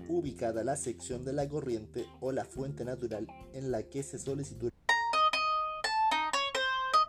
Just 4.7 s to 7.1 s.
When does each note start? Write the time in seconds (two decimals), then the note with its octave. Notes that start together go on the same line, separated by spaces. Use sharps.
4.89 A#5
5.13 D#5
5.33 D#5
5.84 A5
6.11 D#4
6.33 C#5
6.55 C5
6.93 D#5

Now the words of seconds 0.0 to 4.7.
ubicada la sección de la corriente o la fuente natural en la que se solicitó